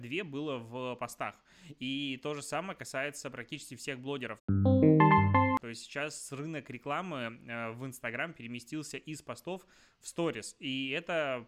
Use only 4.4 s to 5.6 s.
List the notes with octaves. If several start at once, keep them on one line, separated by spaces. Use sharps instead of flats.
G2
C4
D#3
G3 A5 C6
A5 C6
G2
C4 A5 C6